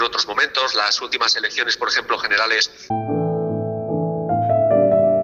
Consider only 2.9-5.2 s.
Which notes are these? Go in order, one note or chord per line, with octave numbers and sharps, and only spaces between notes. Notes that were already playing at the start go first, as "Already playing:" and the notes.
Already playing: A2 G5
E3 A3 D4
A2
E3 A3 D4
A2 F5
E5
G3 A#3 D4 D5
E5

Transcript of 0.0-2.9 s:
en otros momentos, las últimas elecciones, por ejemplo, generales